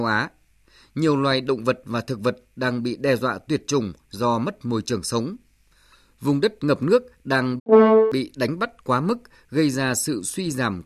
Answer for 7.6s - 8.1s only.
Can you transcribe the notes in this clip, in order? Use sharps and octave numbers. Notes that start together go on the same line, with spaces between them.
A3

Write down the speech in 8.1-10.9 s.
bị đánh bắt quá mức, gây ra sự suy giảm